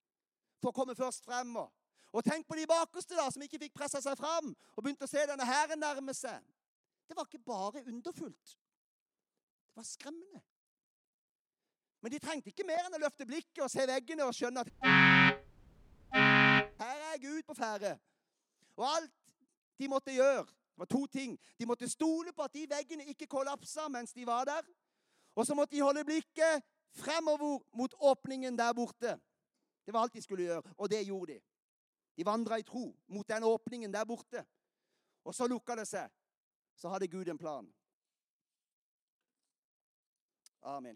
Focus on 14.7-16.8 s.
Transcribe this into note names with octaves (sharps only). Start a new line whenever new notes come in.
C#3 F#3 C4
C#3 G#3 C4